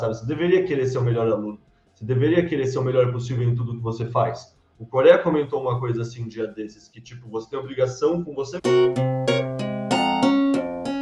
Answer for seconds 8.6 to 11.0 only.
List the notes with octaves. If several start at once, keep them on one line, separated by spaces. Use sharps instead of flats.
C3 F#4 A#4
C3
C3 A#4 C#5
G#3
F2 F#5 A#5
C#4
F2
C#4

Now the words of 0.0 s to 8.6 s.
sabe? Você deveria querer ser o melhor aluno. Você deveria querer ser o melhor possível em tudo que você faz. O Coreia comentou uma coisa assim um dia desses, que tipo, você tem obrigação com você